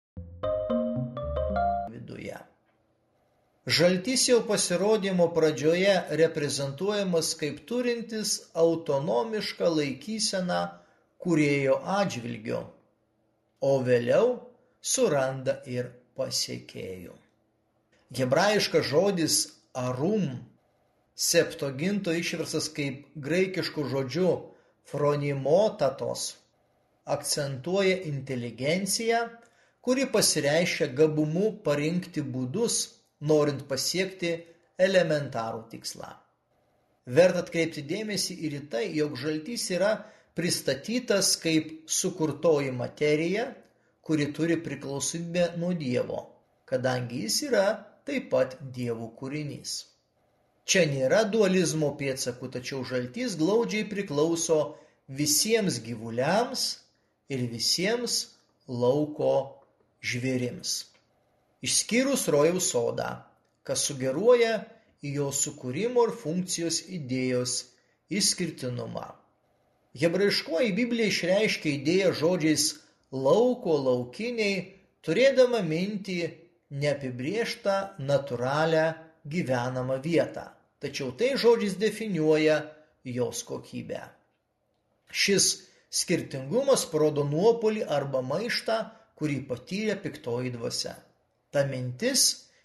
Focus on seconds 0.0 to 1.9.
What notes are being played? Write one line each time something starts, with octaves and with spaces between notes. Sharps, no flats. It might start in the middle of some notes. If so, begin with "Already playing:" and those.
F2
G1 C5 D#5
A#3 C5 D#5
C3
D5
D2
C5 D#5
G3
D5 F5